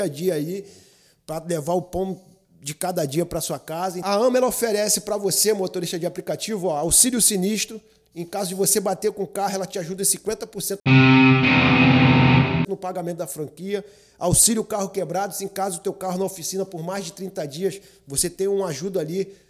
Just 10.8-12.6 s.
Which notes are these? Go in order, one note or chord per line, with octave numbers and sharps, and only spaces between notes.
C3
E2 C3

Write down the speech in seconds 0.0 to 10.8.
a dia aí para levar o pão de cada dia para sua casa. A AMA ela oferece para você, motorista de aplicativo, ó, auxílio sinistro, em caso de você bater com o carro, ela te ajuda em 50%